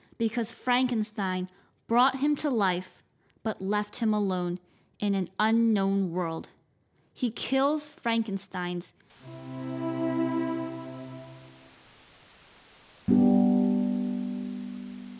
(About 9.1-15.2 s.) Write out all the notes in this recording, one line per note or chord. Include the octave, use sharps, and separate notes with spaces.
C3 E4
G3 B3 D4 G4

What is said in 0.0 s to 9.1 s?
because Frankenstein brought him to life but left him alone in an unknown world. He kills Frankenstein's